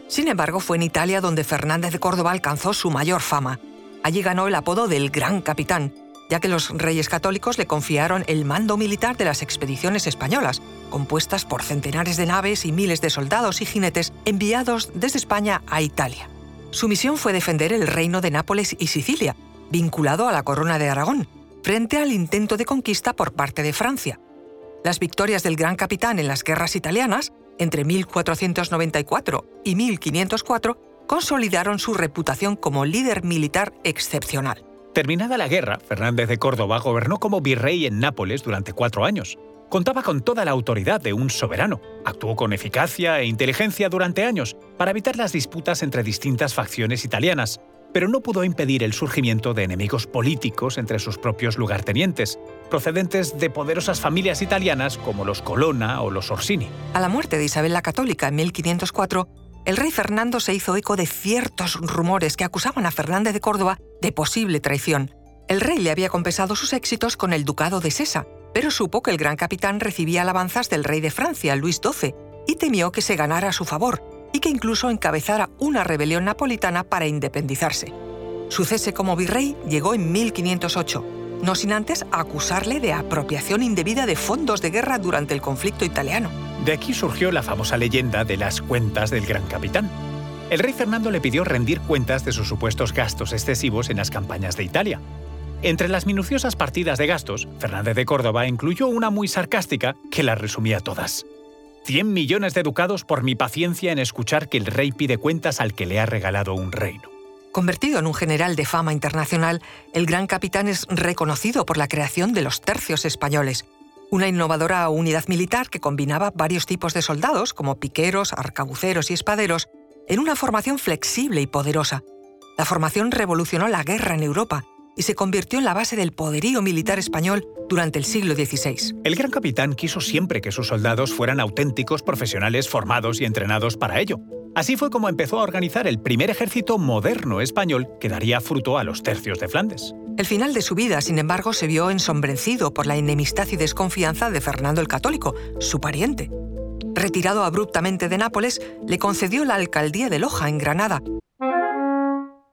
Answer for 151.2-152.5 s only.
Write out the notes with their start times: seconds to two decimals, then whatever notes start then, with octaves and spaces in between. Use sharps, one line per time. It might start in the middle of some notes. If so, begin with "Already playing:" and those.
151.41 C4
151.51 F4
151.62 G#4
151.72 C#4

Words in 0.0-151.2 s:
Sin embargo, fue en Italia donde Fernández de Córdoba alcanzó su mayor fama. Allí ganó el apodo del Gran Capitán, ya que los reyes católicos le confiaron el mando militar de las expediciones españolas, compuestas por centenares de naves y miles de soldados y jinetes enviados desde España a Italia. Su misión fue defender el reino de Nápoles y Sicilia, vinculado a la corona de Aragón, frente al intento de conquista por parte de Francia. Las victorias del gran capitán en las guerras italianas, entre 1494 y 1504, consolidaron su reputación como líder militar excepcional. Terminada la guerra, Fernández de Córdoba gobernó como virrey en Nápoles durante cuatro años. Contaba con toda la autoridad de un soberano. Actuó con eficacia e inteligencia durante años para evitar las disputas entre distintas facciones italianas, pero no pudo impedir el surgimiento de enemigos políticos entre sus propios lugartenientes, procedentes de poderosas familias italianas como los Colonna o los Orsini. A la muerte de Isabel la Católica en 1504, el rey Fernando se hizo eco de ciertos rumores que acusaban a Fernández de Córdoba de posible traición. El rey le había compensado sus éxitos con el ducado de Sesa, pero supo que el gran capitán recibía alabanzas del rey de Francia, Luis XII, y temió que se ganara a su favor y que incluso encabezara una rebelión napolitana para independizarse. Su cese como virrey llegó en 1508, no sin antes acusarle de apropiación indebida de fondos de guerra durante el conflicto italiano. De aquí surgió la famosa leyenda de las cuentas del gran capitán. El rey Fernando le pidió rendir cuentas de sus supuestos gastos excesivos en las campañas de Italia. Entre las minuciosas partidas de gastos, Fernández de Córdoba incluyó una muy sarcástica que las resumía todas. 100 millones de ducados por mi paciencia en escuchar que el rey pide cuentas al que le ha regalado un reino. Convertido en un general de fama internacional, el gran capitán es reconocido por la creación de los tercios españoles, una innovadora unidad militar que combinaba varios tipos de soldados, como piqueros, arcabuceros y espaderos, en una formación flexible y poderosa. La formación revolucionó la guerra en Europa y se convirtió en la base del poderío militar español durante el siglo XVI. El gran capitán quiso siempre que sus soldados fueran auténticos profesionales formados y entrenados para ello. Así fue como empezó a organizar el primer ejército moderno español que daría fruto a los tercios de Flandes. El final de su vida, sin embargo, se vio ensombrecido por la enemistad y desconfianza de Fernando el Católico, su pariente. Retirado abruptamente de Nápoles, le concedió la alcaldía de Loja, en Granada,